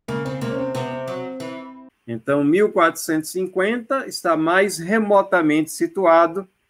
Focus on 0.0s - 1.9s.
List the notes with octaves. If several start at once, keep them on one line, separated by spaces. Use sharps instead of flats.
C#3 A#3
C#3 C4
C3 A#3
C#4
C4
C3 B3
C4
F#3
E3